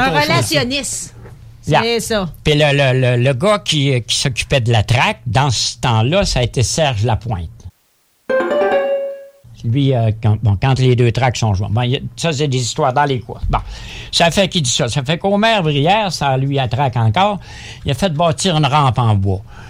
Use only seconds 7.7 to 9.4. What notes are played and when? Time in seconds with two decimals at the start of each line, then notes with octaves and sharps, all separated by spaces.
8.30 C5
8.40 F4
8.50 D5
8.61 G4
8.71 C#5